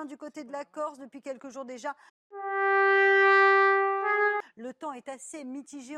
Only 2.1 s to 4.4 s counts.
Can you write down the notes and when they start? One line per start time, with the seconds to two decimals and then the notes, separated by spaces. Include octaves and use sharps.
2.33 G4
4.03 G#4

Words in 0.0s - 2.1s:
du côté de la Corse. Depuis quelques jours déjà,